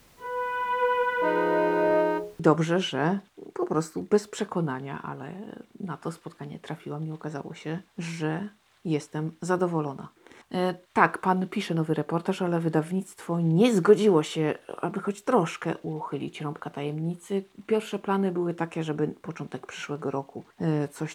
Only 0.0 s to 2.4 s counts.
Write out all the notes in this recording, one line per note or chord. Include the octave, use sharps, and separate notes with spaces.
B4
F3 D#4 G#4 D#5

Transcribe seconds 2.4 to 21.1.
dobrze, że po prostu bez przekonania, ale na to spotkanie trafiłam i okazało się, że jestem zadowolona. E, tak, pan pisze nowy reportaż, ale wydawnictwo nie zgodziło się, aby choć troszkę uchylić rąbka tajemnicy. Pierwsze plany były takie, żeby początek przyszłego roku e, coś